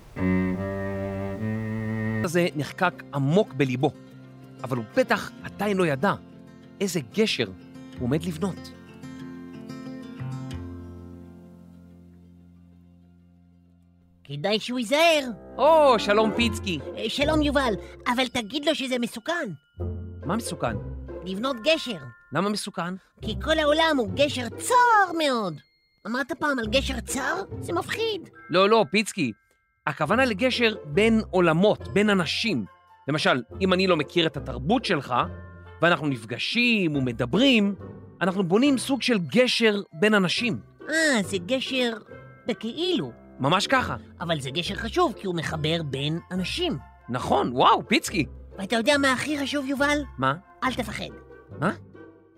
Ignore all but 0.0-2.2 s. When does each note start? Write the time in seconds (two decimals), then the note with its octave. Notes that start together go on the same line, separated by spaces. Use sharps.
0.16 F#2
0.57 G2
1.39 A2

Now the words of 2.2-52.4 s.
הזה נחקק עמוק בליבו, אבל הוא בטח עדיין לא ידע איזה גשר הוא עומד לבנות. כדאי שהוא ייזהר. או, שלום פיצקי. אה, שלום יובל, אבל תגיד לו שזה מסוכן. מה מסוכן? לבנות גשר. למה מסוכן? כי כל העולם הוא גשר צר מאוד. אמרת פעם על גשר צר? זה מפחיד. לא, לא, פיצקי. הכוונה לגשר בין עולמות, בין אנשים. למשל, אם אני לא מכיר את התרבות שלך, ואנחנו נפגשים ומדברים, אנחנו בונים סוג של גשר בין אנשים. אה, זה גשר בכאילו. ממש ככה. אבל זה גשר חשוב, כי הוא מחבר בין אנשים. נכון, וואו, פיצקי. ואתה יודע מה הכי חשוב, יובל? מה? אל תפחד. מה?